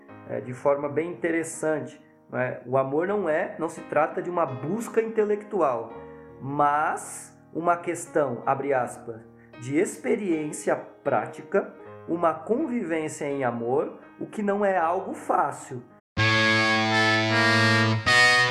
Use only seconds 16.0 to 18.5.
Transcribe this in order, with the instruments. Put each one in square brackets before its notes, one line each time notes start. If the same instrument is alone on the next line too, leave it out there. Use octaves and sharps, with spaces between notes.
[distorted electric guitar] A2 [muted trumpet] C#5
[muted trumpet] A4
A#3
[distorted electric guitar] B3 F#4 [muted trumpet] D#5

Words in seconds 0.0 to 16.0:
é, de forma bem interessante. É? O amor não é, não se trata de uma busca intelectual, mas uma questão, abre aspas, de experiência prática, uma convivência em amor, o que não é algo fácil.